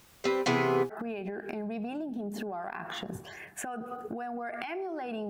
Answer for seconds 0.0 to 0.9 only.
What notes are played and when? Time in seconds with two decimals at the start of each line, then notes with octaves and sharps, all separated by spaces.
0.24 G3 C4 B4
0.46 C3 E3 B3 G#4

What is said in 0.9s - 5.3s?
Creator, and revealing him through our actions. So when we're emulating